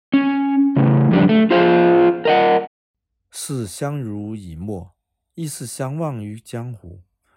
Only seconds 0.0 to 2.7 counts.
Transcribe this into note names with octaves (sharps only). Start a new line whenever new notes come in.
C#4
A2 C#3
F2 G3 D4
A3
F4 G#4 C5 F5
A#4 D#5 F#5